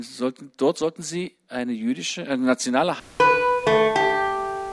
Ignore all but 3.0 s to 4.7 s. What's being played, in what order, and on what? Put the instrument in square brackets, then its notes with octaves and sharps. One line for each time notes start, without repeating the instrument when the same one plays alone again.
[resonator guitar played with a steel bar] B4
A3
G4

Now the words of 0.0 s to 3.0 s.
sollten, dort sollten sie eine jüdische, eine nationale